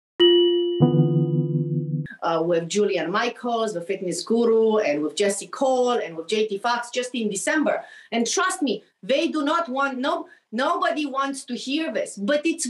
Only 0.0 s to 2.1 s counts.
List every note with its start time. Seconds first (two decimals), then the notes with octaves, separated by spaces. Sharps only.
0.20 F4 F#7
0.80 D3 E3 B3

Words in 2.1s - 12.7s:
uh, with Jillian Michaels, the fitness guru, and with Jesse Cole and with JT Fox just in December. And trust me, they do not want no nobody wants to hear this, but it's